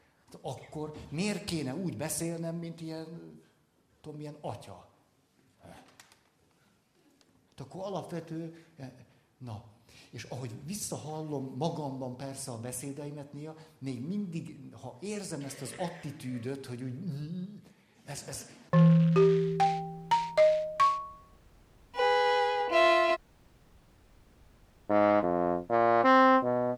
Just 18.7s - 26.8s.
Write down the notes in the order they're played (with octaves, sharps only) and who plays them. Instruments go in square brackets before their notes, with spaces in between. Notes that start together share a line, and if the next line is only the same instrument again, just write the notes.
[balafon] E3
G4
G5
A#5
D#5
C#6
[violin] G#4 B4
F4 E5
[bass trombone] G#2
F2
A#2
C4
B2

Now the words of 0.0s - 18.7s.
Hát akkor miért kéne úgy beszélnem, mint ilyen, tudom, milyen atya? Hát akkor alapvető, na, és ahogy visszahallom magamban persze a beszédeimet néha, még mindig, ha érzem ezt az attitűdöt, hogy úgy, ez, ez,